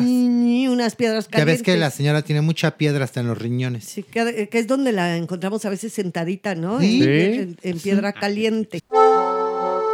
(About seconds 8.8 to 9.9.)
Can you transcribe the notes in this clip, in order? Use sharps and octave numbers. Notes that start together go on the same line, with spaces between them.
C4 A4
F#3
C4
F#3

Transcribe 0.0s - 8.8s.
Unas piedras ya calientes. ves que la señora tiene mucha piedra hasta en los riñones. Sí, que, que es donde la encontramos a veces sentadita, ¿no? Sí. En, en- en piedra caliente.